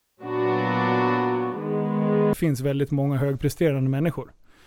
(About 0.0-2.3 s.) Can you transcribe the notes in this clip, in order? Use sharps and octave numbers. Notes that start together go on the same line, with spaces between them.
A#2 F#3 B3 D4 F#4
D#3 G#3 B3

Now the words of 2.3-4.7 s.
finns väldigt många högpresterande människor.